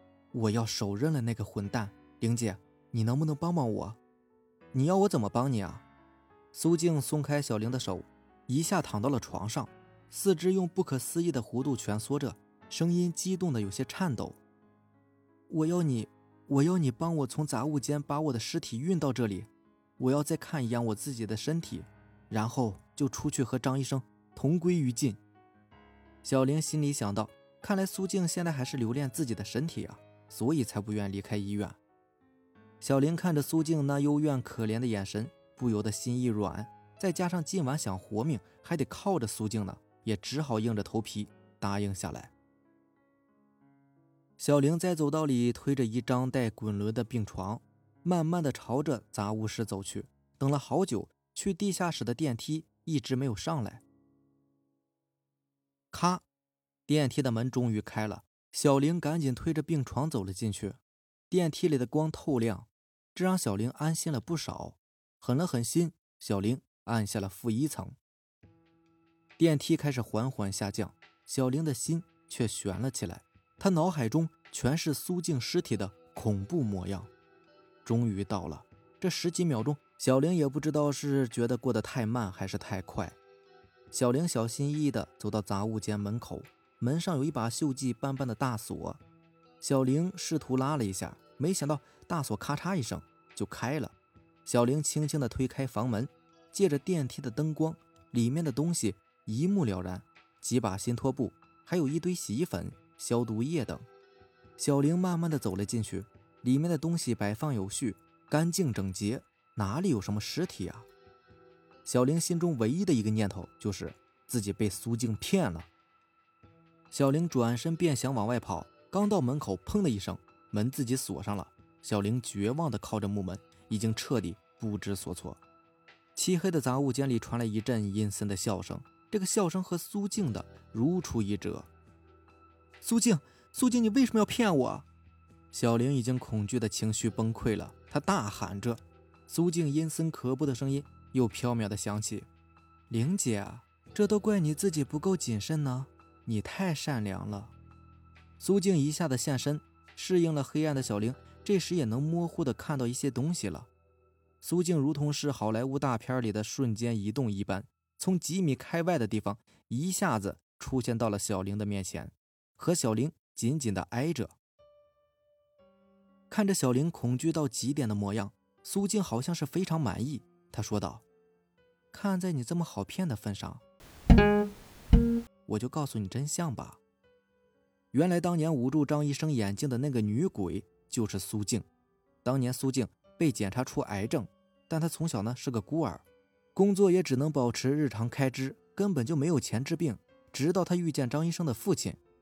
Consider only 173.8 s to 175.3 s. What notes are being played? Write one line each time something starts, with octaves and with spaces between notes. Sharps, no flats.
A#3
G#3
A#3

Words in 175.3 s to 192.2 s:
我就告诉你真相吧。原来当年捂住张医生眼睛的那个女鬼就是苏静。当年苏静被检查出癌症，但她从小呢是个孤儿，工作也只能保持日常开支，根本就没有钱治病。直到她遇见张医生的父亲，